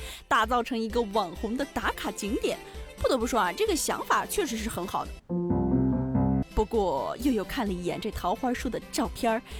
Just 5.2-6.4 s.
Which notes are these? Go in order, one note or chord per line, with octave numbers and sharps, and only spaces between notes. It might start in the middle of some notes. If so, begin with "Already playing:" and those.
F3
C2
C3
C3
C2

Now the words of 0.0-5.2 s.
打造成一个网红的打卡景点。不得不说啊，这个想法确实是很好的。